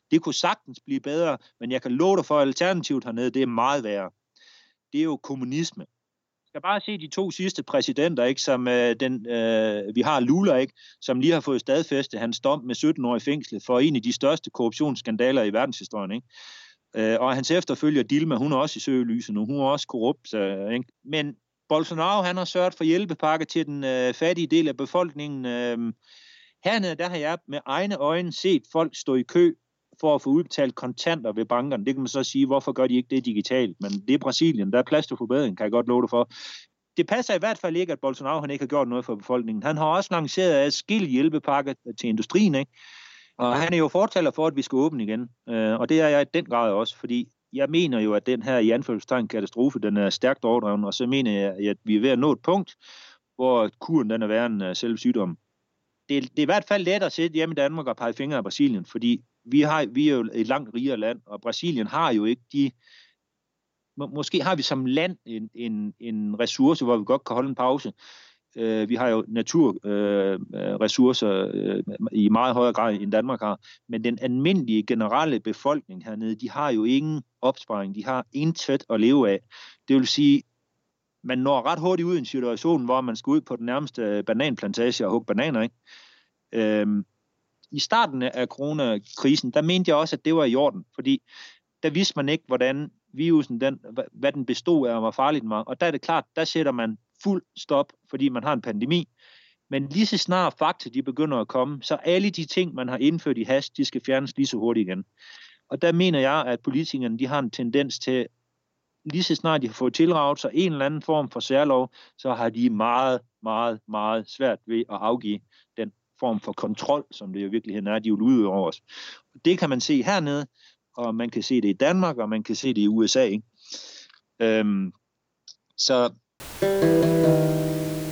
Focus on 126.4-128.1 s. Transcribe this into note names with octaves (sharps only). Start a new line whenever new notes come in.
G3
E3
E3
D#3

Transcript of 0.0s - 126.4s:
Det kunne sagtens blive bedre, men jeg kan love dig for, at alternativet hernede, det er meget værre. Det er jo kommunisme kan bare se de to sidste præsidenter, ikke, som øh, den, øh, vi har Lula, ikke, som lige har fået stadfæstet hans dom med 17 år i fængsel for en af de største korruptionsskandaler i verdenshistorien. Ikke? Øh, og hans efterfølger Dilma, hun er også i søgelyset nu, hun er også korrupt. Så, ikke? Men Bolsonaro, han har sørget for hjælpepakke til den øh, fattige del af befolkningen. Øh, hernede, der har jeg med egne øjne set folk stå i kø for at få udbetalt kontanter ved bankerne. Det kan man så sige, hvorfor gør de ikke det digitalt? Men det er Brasilien, der er plads til forbedring, kan jeg godt love det for. Det passer i hvert fald ikke, at Bolsonaro han ikke har gjort noget for befolkningen. Han har også lanceret skill hjælpepakker til industrien, ikke? Og han er jo fortaler for, at vi skal åbne igen. Øh, og det er jeg i den grad også, fordi jeg mener jo, at den her i anfølgelsestegn katastrofe, den er stærkt overdreven, og så mener jeg, at vi er ved at nå et punkt, hvor kuren den er værre end øh, selve sygdommen. Det, det er i hvert fald let at sætte hjemme i Danmark og pege fingre af Brasilien, fordi vi, har, vi er jo et langt rigere land, og Brasilien har jo ikke de... Måske har vi som land en, en, en ressource, hvor vi godt kan holde en pause. Øh, vi har jo naturressourcer øh, øh, i meget højere grad end Danmark har, men den almindelige generelle befolkning hernede, de har jo ingen opsparing, de har intet at leve af. Det vil sige, man når ret hurtigt ud i en situation, hvor man skal ud på den nærmeste bananplantage og hugge bananer, ikke? Øhm, i starten af coronakrisen, der mente jeg også, at det var i orden, fordi der vidste man ikke, hvordan virusen, den, hvad den bestod af, og hvor farlig den var. Og der er det klart, der sætter man fuld stop, fordi man har en pandemi. Men lige så snart fakta de begynder at komme, så alle de ting, man har indført i hast, de skal fjernes lige så hurtigt igen. Og der mener jeg, at politikerne de har en tendens til, lige så snart de har fået tilraget sig en eller anden form for særlov, så har de meget, meget, meget svært ved at afgive den form for kontrol, som det jo i virkeligheden er, de vil udøve over os. Det kan man se hernede, og man kan se det i Danmark, og man kan se det i USA. Ikke? Øhm, så